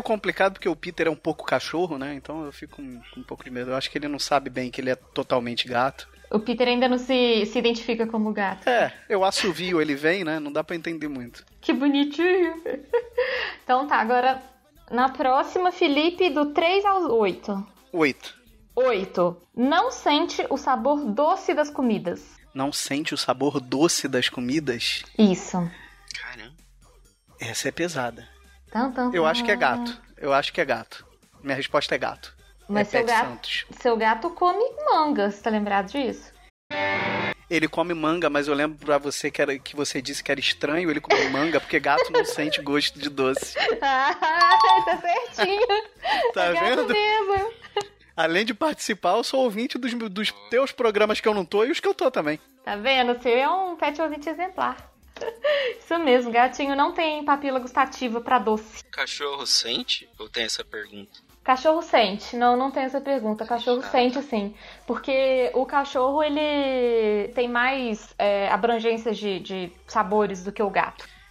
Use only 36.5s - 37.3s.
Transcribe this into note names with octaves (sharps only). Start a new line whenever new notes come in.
D4 G4
F#2 A#2
G2
B1 F4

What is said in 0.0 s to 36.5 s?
complicado porque o Peter é um pouco cachorro, né? Então eu fico com, com um pouco de medo. Eu acho que ele não sabe bem que ele é totalmente gato. o Peter ainda não se, se identifica como gato. É, eu assovio, ele vem, né? Não dá pra entender muito. Que bonitinho. então tá, agora na próxima, Felipe, do 3 ao 8. Oito. 8. Não sente o sabor doce das comidas. Não sente o sabor doce das comidas? Isso. caramba. Essa é pesada. Eu acho que é gato. Eu acho que é gato. Minha resposta é gato. Mas é seu gato, Santos. seu gato come manga, você tá lembrado disso?